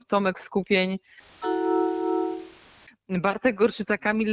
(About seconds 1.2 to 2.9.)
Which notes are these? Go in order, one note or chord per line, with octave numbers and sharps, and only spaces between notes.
E4 F#4 A4 F#5 A#5 E6